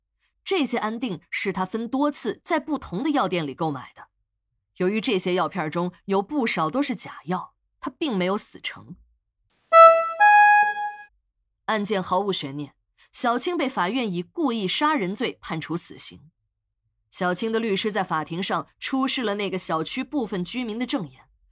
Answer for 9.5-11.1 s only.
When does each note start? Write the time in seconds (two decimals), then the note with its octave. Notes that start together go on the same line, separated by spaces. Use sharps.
9.73 E5
10.20 G#5